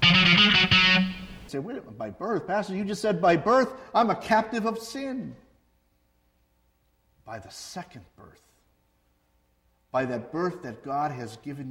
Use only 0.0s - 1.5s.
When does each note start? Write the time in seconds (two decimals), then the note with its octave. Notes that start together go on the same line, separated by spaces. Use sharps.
0.03 F3
0.15 F#3
0.26 F3
0.38 G#3
0.55 F#3
0.72 F#3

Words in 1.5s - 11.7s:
say, wait, a minute, by birth? Pastor, you just said by birth, I'm a captive of sin. By the second birth. By that birth that God has given